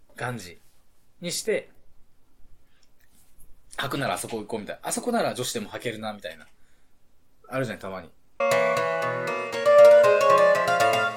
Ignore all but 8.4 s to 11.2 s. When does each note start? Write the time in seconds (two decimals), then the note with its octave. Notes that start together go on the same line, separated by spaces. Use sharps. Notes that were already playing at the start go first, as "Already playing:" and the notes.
Already playing: A#3 C#5
8.51 E3
8.77 E3
9.02 B2
9.27 A#3
9.53 A#3 C#5
9.66 D5
9.78 A#3
9.85 A#4
9.91 B4
10.03 G#3 C5
10.21 C#5
10.30 F3
10.38 D5
10.55 F3 E5
10.68 F5
10.80 A2 F5
10.93 F5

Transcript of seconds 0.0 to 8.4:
感じにして、吐くならあそこ行こうみたいな。あそこなら女子でも吐けるなみたいな。あるじゃん、たまに。